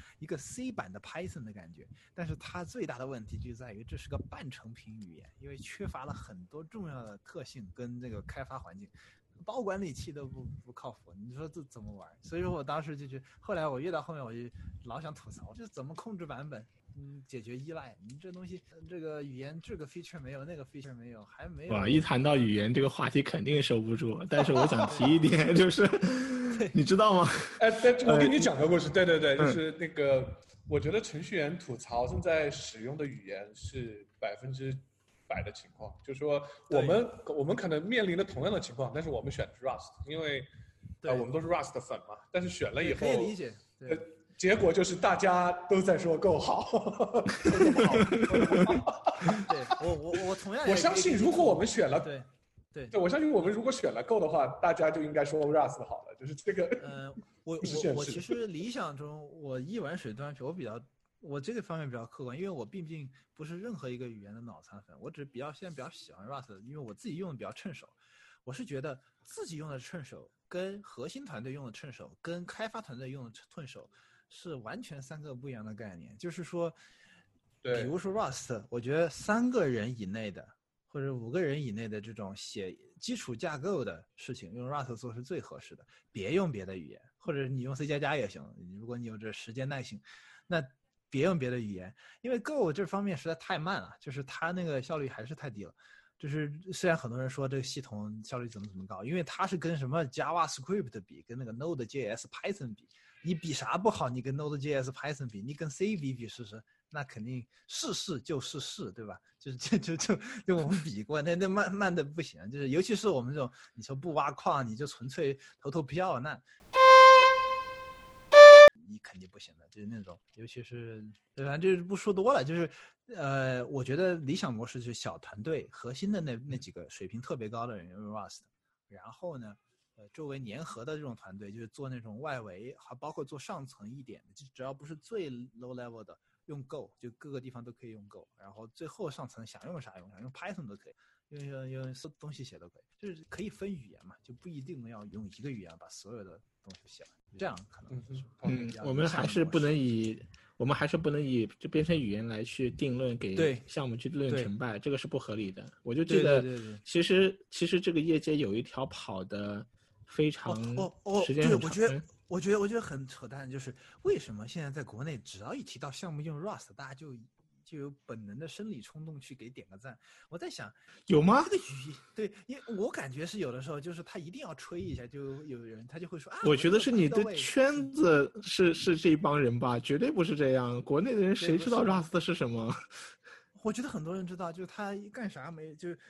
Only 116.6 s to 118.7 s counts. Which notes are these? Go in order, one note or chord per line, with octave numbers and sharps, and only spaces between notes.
C5
D5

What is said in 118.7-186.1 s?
你肯定不行的，就是那种，尤其是反正就是不说多了，就是 呃，我觉得理想模式就是小团队，核心的那那几个水平特别高的人用 Rust，然后呢。呃，周围粘合的这种团队，就是做那种外围，还包括做上层一点的，就只要不是最 low level 的，用 Go，就各个地方都可以用 Go。然后最后上层想用啥用啥，用 Python 都可以，用用用东西写都可以，就是可以分语言嘛，就不一定要用一个语言把所有的东西写完，这样可能就是嗯，我们还是不能以我们还是不能以就编程语言来去定论给项目去论成败，这个是不合理的。我就记得，其实其实这个业界有一条跑的。非常哦哦，时间对，我觉得我觉得我觉得很扯淡，就是 为什么现在在国内，只要一提到项目用 Rust，大家就 就有本能的生理冲动去给点个赞。我在想，有吗？这个语对，因为我感觉是有的时候，就是他一定要吹一下，就有人他就会说啊。我觉得是你的圈子是是这一帮人吧，绝对不是这样。国内的人谁知道 Rust 是什么？我觉得很多人知道，就是他干啥没就